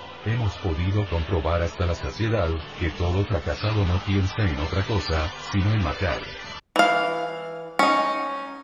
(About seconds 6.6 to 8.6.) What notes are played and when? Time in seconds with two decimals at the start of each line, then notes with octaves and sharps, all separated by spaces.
6.76 E3 F5
7.79 C#4 D#4